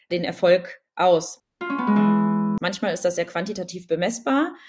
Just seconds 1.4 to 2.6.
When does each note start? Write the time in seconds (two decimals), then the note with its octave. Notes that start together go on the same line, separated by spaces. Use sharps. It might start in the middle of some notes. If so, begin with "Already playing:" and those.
1.61 F4
1.70 C#4
1.78 B3
1.87 G#3
1.96 E3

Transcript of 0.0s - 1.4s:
den Erfolg aus.